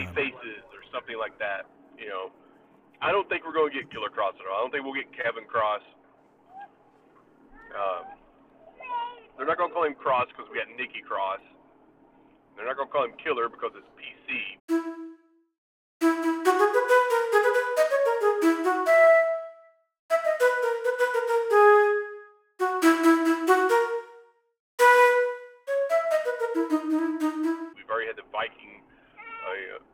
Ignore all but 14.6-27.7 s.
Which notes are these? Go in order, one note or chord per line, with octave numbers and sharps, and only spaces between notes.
E4
E4
E4
F#4
G#4
B4
B4
A#4
G#4
B4
B4
D#5
C#5
A#4
G#4
E4
F#4
E5
E5
D#5
B4
A#4
B4
B4
A#4
A#4
G#4
F#4
E4
E4
E4
F#4
A#4
B4
C#5
E5
D#5
B4
A#4
E4
D#4
D#4
E4
D#4
E4